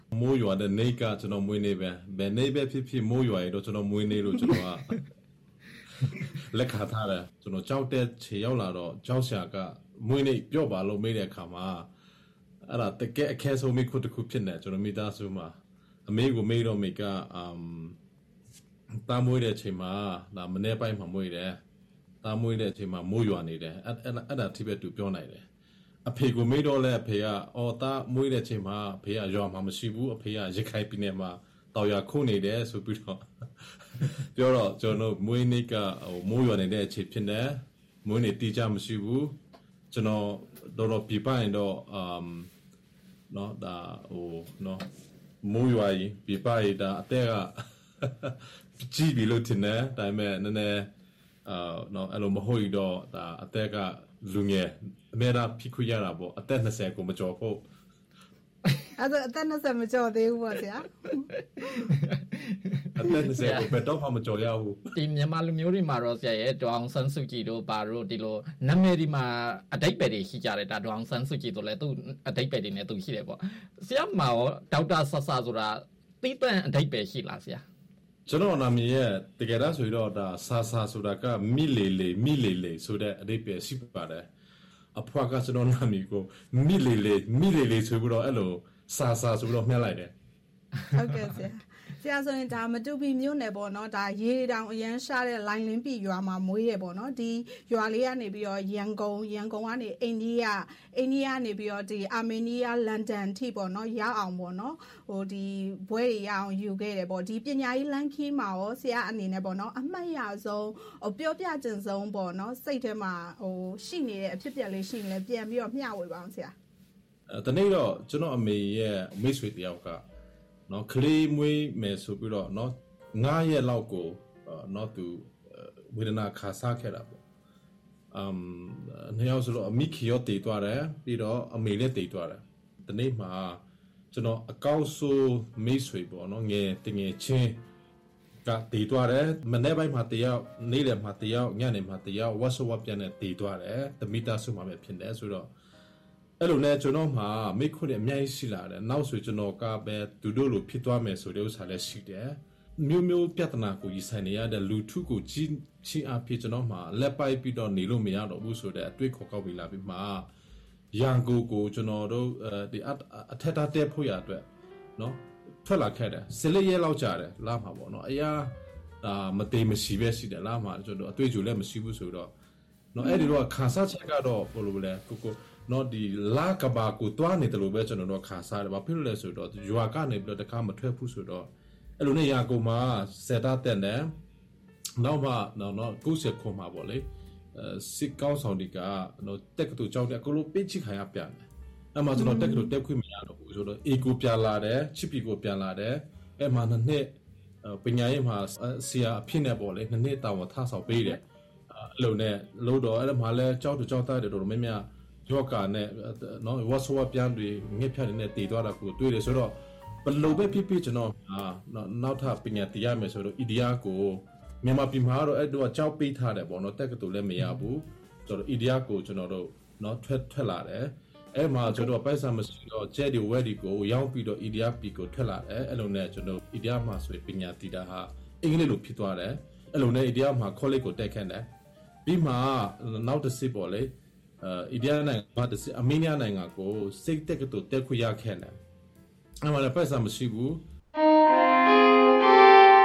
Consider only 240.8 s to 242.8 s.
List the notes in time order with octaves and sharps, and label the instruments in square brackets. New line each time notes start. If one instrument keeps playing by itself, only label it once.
[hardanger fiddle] D#4
C4 F4
[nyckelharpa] G#4
[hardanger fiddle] G4 A4 [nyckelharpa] C6 D6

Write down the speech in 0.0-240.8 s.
မိုးရွာတဲ့နေ့ကကျွန်တော်မွေးနေပဲဘယ်နေ့ပဲဖြစ်ဖြစ်မိုးရွာရတော့ကျွန်တော်မွေးနေလို့ကျွန်တော်ကလက်ခါထားတယ်ကျွန်တော်ကြောက်တဲ့ခြေရောက်လာတော့ကြောက်ရှာကမွေးနေပြော့ပါလို့မေးတဲ့အခါမှာအဲ့ဒါတကယ်အခဲဆုံးမိခုတစ်ခုဖြစ်နေကျွန်တော်မိသားစုမှာအမေကိုမေးတော့မိကအမ်တာမွေးတဲ့အချိန်မှာဒါမနေ့ပိုင်းမှာမွေးတယ်တာမွေးတဲ့အချိန်မှာမိုးရွာနေတယ်အဲ့အဲ့ဒါထိပဲသူပြောနိုင်တယ်အဖေကိုမေးတော့လဲအဖေကအော်တာမွေးတဲ့အချိန်မှာအဖေကရွာမှာမရှိဘူးအဖေကရခိုင်ပြည်နယ်မှာတော်ရခုနေတယ်ဆိုပြီးတော့ပြောတော့ကျွန်တော်မွေးနေ့ကဟိုမိုးရွာနေတဲ့အချိန်ဖြစ်နေမွေးနေ့တီးကြမရှိဘူးကျွန်တော်တော်တော်ပြပရင်တော့အမ်နော်ဒါဟိုနော်မိုးရွာကြီးပြပရတာအသက်ကကြည့်ပြီလို့ထင်တယ်ဒါပေမဲ့နည်းနည်းအာနော်အဲ့လိုမဟုတ်တော့ဒါအသက်ကလူငယ် အမေရာဖိခွရတာပေါ့အသက်20ကိုမကျော်ဖို့ အဲ့ဒါအသက်20မကျော်သေးဘူးပေါ့ဆရာ အသက်20ကိုဘယ်တော့မှမကျော်ရဘူးဒီမြန်မာလူမျိုးတွေမှာတော့ဆရာရဲ့ဒေါအောင်ဆန်းစုကြည်တို့ဘာတို့ဒီလို နာမည်ဒီမှာအတိတ်ပဲတွေရှိကြတယ်ဒါဒေါအောင်ဆန်းစုကြည်တို့လည်းသူအတိတ်ပဲတွေနဲ့သူရှိတယ်ပေါ့ဆရာမှာရောဒေါက်တာဆဆဆိုတာသိတန်အတိတ်ပဲရှိလားဆရာကျွန်တော်နာမည်ရဲ့တကယ်တော့ဆိုတော့ဒါဆာဆာဆိုတာကမိလေလေမိလေလေဆိုတဲ့အတိတ်ပဲရှိပါတယ်အဖွားကကျွန်တော်နာမည်ကိုမိလေလေမိလေလေဆိုပြီးတော့အဲ့လိုဆာဆာဆိုပြီးတော့မှတ်လိုက်တယ်ဟုတ်ကဲ့ဆရာဆရာဆိုရင်ဒါမတူပီမြို့နယ်ပေါ့နော်ဒါရေတောင်အရန်ရှားတဲ့လိုင်းလင်းပြီရွာမှာမွေးရပေါ့နော်ဒီရွာလေးကနေပြီးတော့ရန်ကုန်ရန်ကုန်ကနေအိန္ဒိယအိန္ဒိယကနေပြီးတော့ဒီအာမေးနီးယားလန်ဒန်ထိပေါ့နော်ရောက်အောင်ပေါ့နော်ဟိုဒီဘွဲတွေရအောင်ယူခဲ့တယ်ပေါ့ဒီပညာရေးလမ်းခီးမှာရောဆရာအနေနဲ့ပေါ့နော်အမှတ်ရဆုံးဟိုပြောပြကျင်ဆုံးပေါ့နော်စိတ်ထဲမှာဟိုရှိနေတဲ့အဖြစ်ပြက်လေးရှိနေလဲပြန်ပြီးတော့မျှဝေပါအောင်ဆရာအဲတနေ့တော့ကျွန်တော်အမေရဲ့မိတ်ဆွေတယောက်ကနော်ကလေးမွေးမယ်ဆိုပြီးတော့နော် 9ရက်လောက်ကို နော်သူဝေဒနာခါစားခဲ့တာပေါ့အမ်နှစ်ယောက်ဆိုတော့အမိခီရောတည်သွားတယ်ပြီးတော့အမေလည်းတည်သွားတယ်ဒီနေ့မှာကျွန်တော်အကောက်ဆိုးမိတ်ဆွေပေါ့နော်ငယ်တငယ်ချင်းကတည်သွားတယ်မနေ့ပိုင်းမှာတယောက် နေ့လယ်မှာတယောက်ညနေမှာတယောက် WhatsApp ပြန်နဲ့တည်သွားတယ်တမီတာစုမှာပဲဖြစ်တယ်ဆိုတော့ အဲ့လိုနဲ့ကျွန်တော်မှမိခွန်းအများကြီးရှိလာတယ်နောက်ဆိုကျွန်တော်ကပဲသူတို့လိုဖြစ်သွားမယ်ဆိုတဲ့ဥစ္စာလည်းရှိတယ်မျိုးမျိုးပြဿနာကိုကြီးဆိုင်နေရတဲ့လူထုကိုကြီးချင်းအဖြစ်ကျွန်တော်မှလက်ပိုက်ပြီးတော့နေလို့မရတော့ဘူးဆိုတဲ့အတွေ့ခေါ်ကောက်ပြီးလာပြီးမှရန်ကိုကိုကျွန်တော်တို့ဒီအထက်တာတက်ဖို့ရအတွက်နော်ထွက်လာခဲ့တယ်စလစ်ရဲလောက်ကြတယ်လာမှာပေါ့နော်အရာအာမသေးမရှိပဲရှိတယ်လာမှာကျွန်တော်အတွေ့အကြုံလည်းမရှိဘူးဆိုတော့နော်အဲ့ဒီတော့ခါစားချက်ကတော့ဘယ်လိုလဲကိုကိုနော်ဒီလာကဘာကိုတွားနေတယ်လို့ပဲကျွန်တော်တို့ခါစားတယ်ဘာဖြစ်လို့လဲဆိုတော့ရွာကနေပြီးတော့တခါမထွက်ဘူးဆိုတော့အဲ့လိုနဲ့ရာကိုမှာစက်တာတက်တယ်နောက်မှနော်နော်ကိုယ်ဆက်ခွန်မှာပေါ့လေအဲစစ်ကောင်းဆောင်ဒီကနော်တက်ကတူကြောက်တယ်အကလို့ပိတ်ချိခိုင်ရပြန်တယ်အဲ့မှာကျွန်တော်တက်ကတူတက်ခွင့်မရတော့ဘူးဆိုတော့အေကိုပြန်လာတယ်ချစ်ပီကိုပြန်လာတယ်အဲ့မှာနှစ်နှစ်ပညာရေးမှာဆရာအဖြစ်နဲ့ပေါ့လေနှစ်နှစ်တာဝန်ထဆောင်ပေးတယ်အဲ့လိုနဲ့လို့တော့အဲ့မှာလဲကြောက်တူကြောက်သားတယ်တော်တော်များများယောဂနဲ့နော်ဝါဆိုဝပြန်တွေငှက်ဖြတ်နေတည်သွားတာကိုတွေ့တယ်ဆိုတော့ဘလို့ပဲဖြစ်ဖြစ်ကျွန်တော်အာ နောက်ထပ်ပညာတရားမယ်ဆိုတော့ idea ကို မြန်မာပြည်မှာတော့အဲ့တော့ကြောက်ပေးထားတယ်ပေါ့နော်တက်ကတူလည်းမရဘူး ဆိုတော့ idea ကိုကျွန်တော်တို့ နော်ထွက်ထွက်လာတယ် အဲ့မှာကျွန်တော်ပိုက်ဆံမရှိတော့ jet တွေ web တွေကိုရောက်ပြီးတော့ idea p ကိုထွက်လာတယ်အဲ့လိုနဲ့ကျွန်တော် idea မှာဆိုရင်ပညာတည်တာဟာ အင်္ဂလိပ်လိုဖြစ်သွားတယ် အဲ့လိုနဲ့ idea မှာ college ကိုတက်ခန့်တယ် ပြီးမှနောက်တစ်စစ်ပေါ့လေအဲအိန္ဒိယနိုင်ငံကတစ်စစ်အမေးနီးယားနိုင်ငံကိုစိတ်တက်ကတူတက်ခွရခဲ့တယ်အဲ့မှာလည်းပိုက်ဆံမရှိဘူး